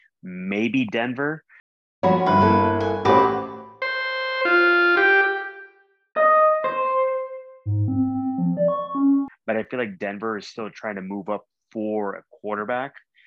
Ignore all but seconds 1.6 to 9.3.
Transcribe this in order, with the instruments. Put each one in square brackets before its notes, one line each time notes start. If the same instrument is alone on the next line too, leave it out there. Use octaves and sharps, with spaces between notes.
[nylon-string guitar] F3 F4 F#4 [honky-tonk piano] C#5 F#5 B5
[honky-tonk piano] G1 F#6 [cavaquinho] B4
[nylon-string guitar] A#3 E4 A4
[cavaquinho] G#5
[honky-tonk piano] A1 C5 [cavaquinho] F#4 B4 D6 [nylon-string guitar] G4
[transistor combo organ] C5
F4
G4
[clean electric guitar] D#5
C5
[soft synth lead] G#2
C4
C4
F3
D5
C#6
C#4